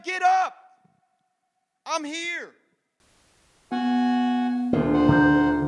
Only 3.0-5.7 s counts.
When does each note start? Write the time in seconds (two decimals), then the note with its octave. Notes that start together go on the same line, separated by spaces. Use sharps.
3.72 B3 F#4 F#5 G#5
4.73 D#1 D2 A#3 F4
4.94 C5 F#5
5.08 D3 E3 A#5 G6